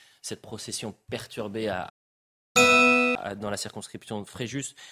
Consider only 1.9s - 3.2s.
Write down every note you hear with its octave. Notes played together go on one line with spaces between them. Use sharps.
B3 E5 E6 D#7 E7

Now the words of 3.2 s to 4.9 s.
dans la circonscription de Fréjus,